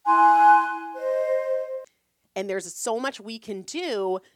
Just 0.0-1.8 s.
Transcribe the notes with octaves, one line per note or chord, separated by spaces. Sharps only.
E4 G#5 C6 F#6
C5 D#5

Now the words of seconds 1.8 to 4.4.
And there's so much we can do